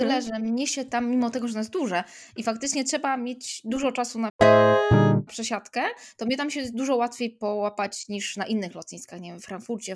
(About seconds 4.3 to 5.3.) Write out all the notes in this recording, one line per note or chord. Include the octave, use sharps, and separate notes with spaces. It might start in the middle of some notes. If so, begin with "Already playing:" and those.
A2 G#4 C5 D#5 E5
A#2 D3 G3 D#4